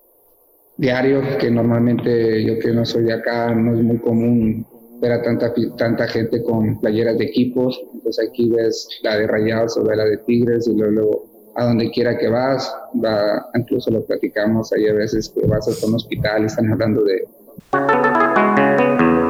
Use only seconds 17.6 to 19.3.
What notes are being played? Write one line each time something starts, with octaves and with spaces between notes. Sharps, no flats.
C#3 F#4
A4
B3
A4
E4
G#4
G#3 F#4
C#3
B3
E2